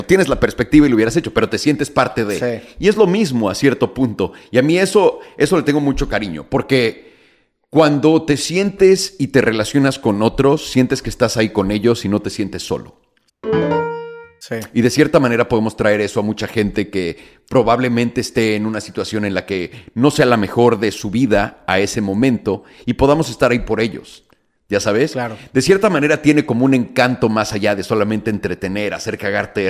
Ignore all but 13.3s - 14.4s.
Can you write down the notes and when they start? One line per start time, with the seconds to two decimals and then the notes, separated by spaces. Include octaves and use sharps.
13.44 A3
13.53 E3
13.62 D4
13.71 A#4